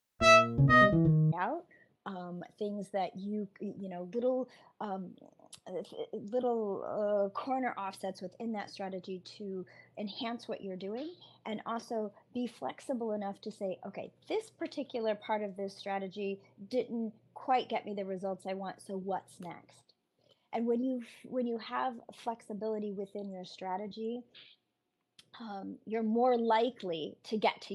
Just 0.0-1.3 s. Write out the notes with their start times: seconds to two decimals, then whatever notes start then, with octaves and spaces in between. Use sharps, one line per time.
0.21 A#2 E5
0.58 C#3
0.69 B2 D#5
0.81 G3
0.92 E3
1.05 D#3